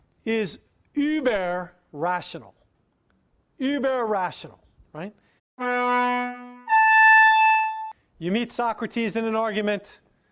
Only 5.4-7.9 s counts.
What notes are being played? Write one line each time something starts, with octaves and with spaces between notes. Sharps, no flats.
B3
A5